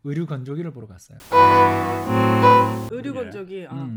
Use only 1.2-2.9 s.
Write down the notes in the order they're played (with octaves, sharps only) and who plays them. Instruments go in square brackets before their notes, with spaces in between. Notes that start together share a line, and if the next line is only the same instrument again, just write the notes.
[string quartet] G2 E3 B3 F#4 [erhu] B4
[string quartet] A2 F#3 C4
[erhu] B4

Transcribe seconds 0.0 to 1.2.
의류 건조기를 보러 갔어요.